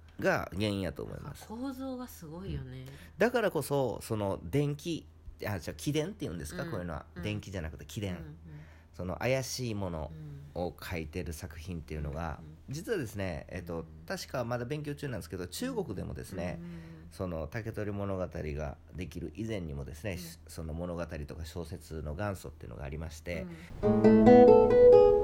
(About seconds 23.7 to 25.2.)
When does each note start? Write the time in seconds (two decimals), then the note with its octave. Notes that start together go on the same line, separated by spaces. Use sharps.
23.83 A2 G#3
24.04 A3
24.26 B3
24.48 A4
24.70 B4
24.92 G#4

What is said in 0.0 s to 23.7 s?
が原因やと思います。構造がすごいよね、だからこそその電気あじゃあ気伝っていうんですか、うん。こういうのは、うん。電気じゃなくて気伝、うん。その怪しいもの。うんを書いてる作品っていうのが、実はですね、えっと、確かまだ勉強中なんですけど中国でもですね、その竹取物語ができる以前にもですね、その物語とか小説の元祖っていうのがありまして、うん。